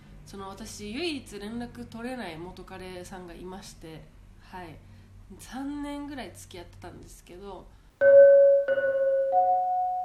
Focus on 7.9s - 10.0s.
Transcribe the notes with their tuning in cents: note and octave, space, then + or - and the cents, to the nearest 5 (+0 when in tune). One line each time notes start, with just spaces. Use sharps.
C#5 +10
C#5 -45
F#5 -15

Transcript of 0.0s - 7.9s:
その私唯一連絡取れない元彼さんがいましてはい。3年ぐらい付き合ってたんですけども